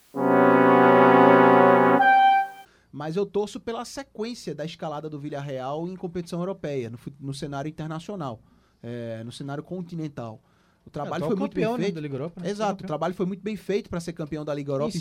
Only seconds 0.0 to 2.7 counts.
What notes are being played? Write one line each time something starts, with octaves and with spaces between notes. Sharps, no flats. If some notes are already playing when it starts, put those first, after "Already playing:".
C3 F#3 B3 C#4
G5